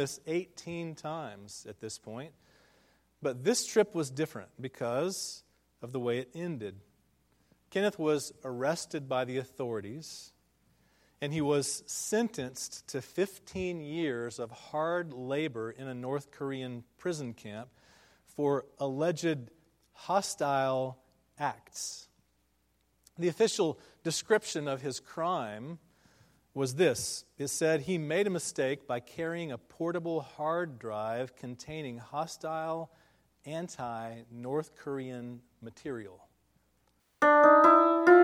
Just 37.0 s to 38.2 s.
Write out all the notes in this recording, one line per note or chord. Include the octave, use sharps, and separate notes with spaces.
D4
D#4
E4
F4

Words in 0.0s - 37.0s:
this 18 times at this point, but this trip was different because of the way it ended. Kenneth was arrested by the authorities and he was sentenced to 15 years of hard labor in a North Korean prison camp for alleged hostile acts. The official description of his crime was this it said he made a mistake by carrying a portable hard drive containing hostile anti North Korean material.